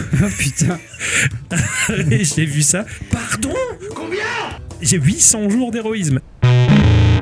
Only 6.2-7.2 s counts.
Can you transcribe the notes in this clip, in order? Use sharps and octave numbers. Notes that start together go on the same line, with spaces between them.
B2
D3 G#3
E2 A2